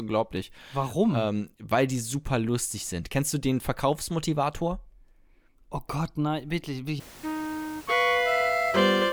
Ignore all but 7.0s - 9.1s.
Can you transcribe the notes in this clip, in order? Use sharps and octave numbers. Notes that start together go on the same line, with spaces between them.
D#4
B4 F5 C#6
E5
G3 B3 F4 C5 D5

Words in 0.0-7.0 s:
unglaublich. Warum? Ähm, weil die super lustig sind. Kennst du den Verkaufsmotivator? Oh Gott, nein, wirklich, wirklich.